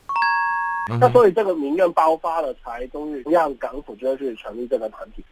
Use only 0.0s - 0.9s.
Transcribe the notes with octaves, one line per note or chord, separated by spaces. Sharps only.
C#6
A#5
G#6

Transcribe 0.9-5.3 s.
那所以这个民怨爆发了，才终于让港府就去成立这个团体。